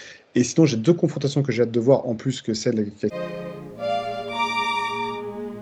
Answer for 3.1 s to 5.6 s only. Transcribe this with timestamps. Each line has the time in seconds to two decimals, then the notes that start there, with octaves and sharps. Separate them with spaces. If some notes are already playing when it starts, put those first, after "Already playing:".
Already playing: D3 F3 G#3 C5 D#5
3.80 A#2 G#3 D5 F5
4.32 A#5 D6
4.84 A#2 G#3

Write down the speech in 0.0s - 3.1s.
Et sinon, j'ai deux confrontations que j'ai hâte de voir, en plus que celle qu'a